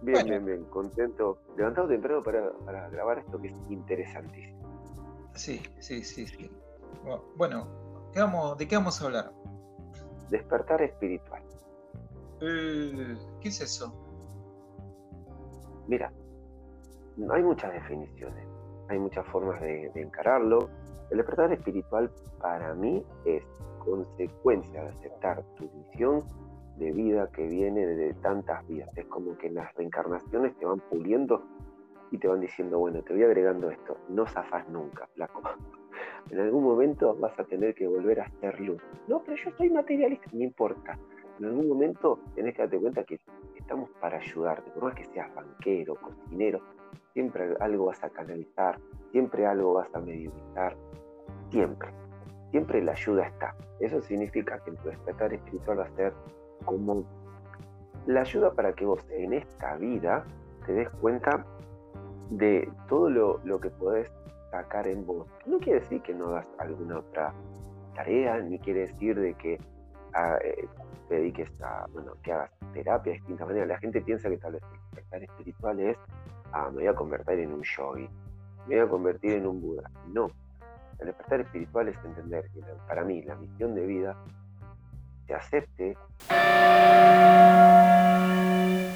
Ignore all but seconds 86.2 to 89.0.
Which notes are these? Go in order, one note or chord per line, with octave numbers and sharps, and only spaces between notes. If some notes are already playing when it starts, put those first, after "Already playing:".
F#3 D5 F5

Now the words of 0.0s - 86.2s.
bien, bien, contento. Levantado temprano para, grabar esto que es interesantísimo. Sí, sí, sí, sí. Bueno, ¿de qué vamos a hablar? Despertar espiritual. Eh, ¿Qué es eso? Mira, hay muchas definiciones, hay muchas formas de, de encararlo. El despertar espiritual para mí es consecuencia de aceptar tu misión de vida que viene de tantas vidas. Es como que las reencarnaciones te van puliendo y te van diciendo, bueno, te voy agregando esto, no zafas nunca, flaco. En algún momento vas a tener que volver a ser luz. No, pero yo soy materialista, no importa. En algún momento tenés que darte cuenta que estamos para ayudarte, por más que seas banquero, cocinero, siempre algo vas a canalizar, siempre algo vas a meditar, siempre, siempre la ayuda está. Eso significa que tu despertar espiritual va a ser como la ayuda para que vos en esta vida te des cuenta de todo lo, que podés sacar en vos. No quiere decir que no hagas alguna otra tarea, ni quiere decir de que ah, eh, te dediques a, bueno, que hagas terapia de distintas maneras. La gente piensa que tal vez despertar espiritual es, ah, me voy a convertir en un yogi, me voy a convertir en un Buda. No. El despertar espiritual es entender que para mí la misión de vida te acepte